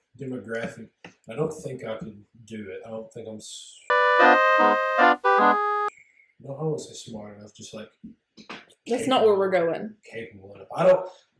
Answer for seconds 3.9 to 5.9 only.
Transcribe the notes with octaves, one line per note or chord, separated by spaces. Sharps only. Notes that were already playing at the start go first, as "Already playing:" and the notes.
Already playing: B4 D5
B3 D4 F4 C5 D#5
G#3 B3 D#4
B3 D4 F4 D5 F5
G4 B4
G#3 B3 D4 G#4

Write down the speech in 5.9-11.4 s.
No, I to say smart enough. Just like That's not where we're going. capable enough. I don't.